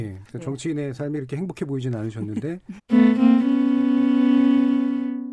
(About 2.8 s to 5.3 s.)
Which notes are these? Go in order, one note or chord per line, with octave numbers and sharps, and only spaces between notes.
A3 B3
A#3 C4
B3 C#4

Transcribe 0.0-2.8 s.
예. 그러니까 정치인의 삶이 이렇게 행복해 보이지는 않으셨는데